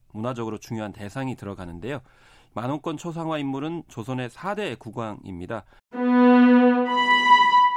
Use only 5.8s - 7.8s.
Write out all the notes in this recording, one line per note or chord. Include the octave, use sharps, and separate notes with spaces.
B3
B5